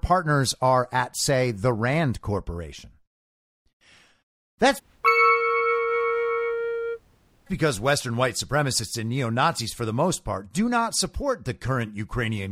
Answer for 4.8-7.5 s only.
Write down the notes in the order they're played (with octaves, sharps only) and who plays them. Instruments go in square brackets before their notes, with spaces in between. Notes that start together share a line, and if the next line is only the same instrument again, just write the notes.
[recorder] A#4 [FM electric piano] C#6 E6 C#7